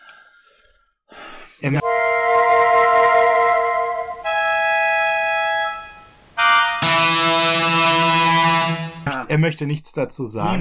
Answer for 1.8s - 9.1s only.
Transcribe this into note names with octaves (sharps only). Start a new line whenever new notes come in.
A#4 E5 F5 C6
E5 G#5 E6
F5 A#5 D6 D#6 F#6 G6
E3 E4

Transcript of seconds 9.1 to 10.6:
möchte, er möchte nichts dazu sagen.